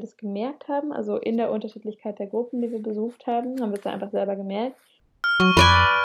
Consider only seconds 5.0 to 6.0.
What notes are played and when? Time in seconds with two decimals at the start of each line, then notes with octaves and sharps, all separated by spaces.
5.24 F6
5.40 F#3 C#6
5.57 F2 B4 D5 G#5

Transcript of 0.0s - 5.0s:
das gemerkt haben. Also in der Unterschiedlichkeit der Gruppen, die wir besucht haben, haben wir es einfach selber gemerkt.